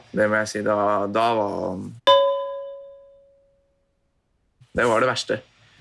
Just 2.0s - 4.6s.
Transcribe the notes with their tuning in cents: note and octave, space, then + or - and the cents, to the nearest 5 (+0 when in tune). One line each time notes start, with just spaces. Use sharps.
C#5 +0 B5 +35